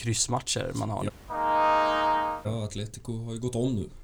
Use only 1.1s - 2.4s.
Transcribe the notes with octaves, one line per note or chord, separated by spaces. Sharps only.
G#3 A#3 D#4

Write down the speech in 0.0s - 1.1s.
kryssmatcher man har nu.